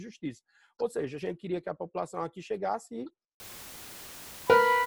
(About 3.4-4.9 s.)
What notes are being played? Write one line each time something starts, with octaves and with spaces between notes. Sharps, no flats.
A#4 B4 B5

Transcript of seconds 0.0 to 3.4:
justiça. Ou seja, a gente queria que a população aqui chegasse e